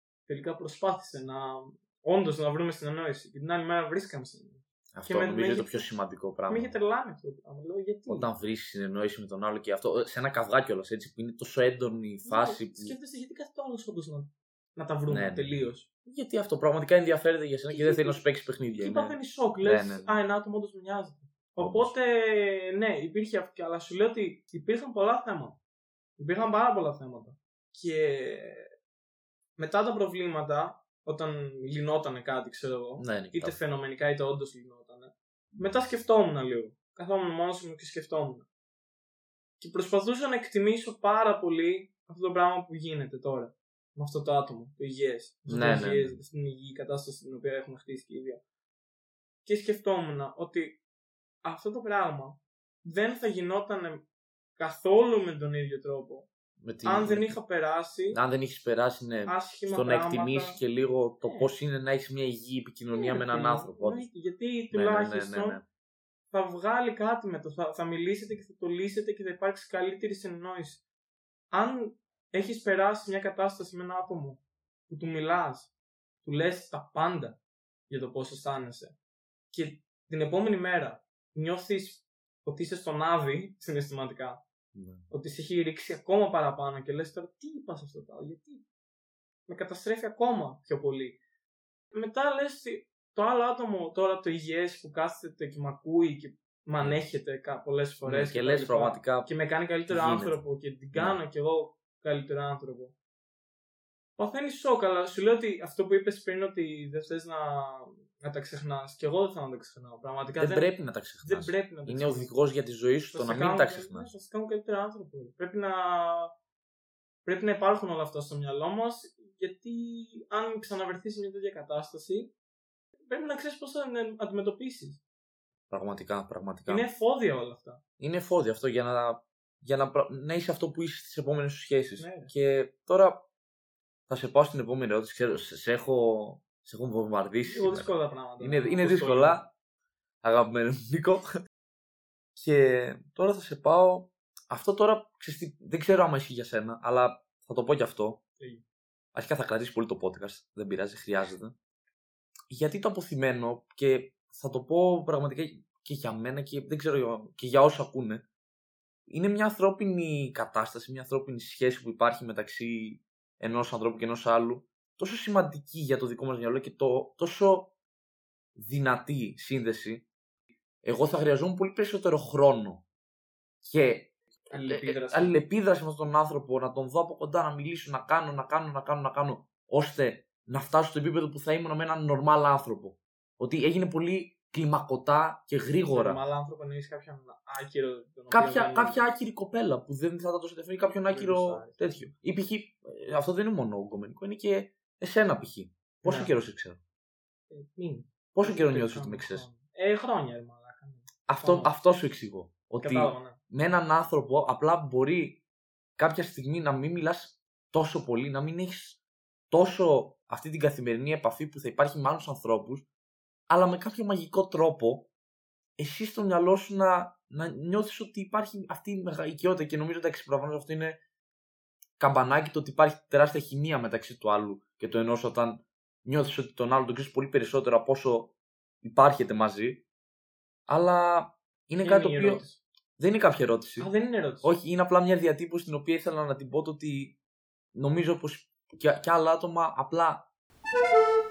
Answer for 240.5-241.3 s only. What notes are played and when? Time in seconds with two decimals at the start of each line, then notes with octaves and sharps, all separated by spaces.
240.65 A5
240.74 B4
240.83 F5
240.92 A4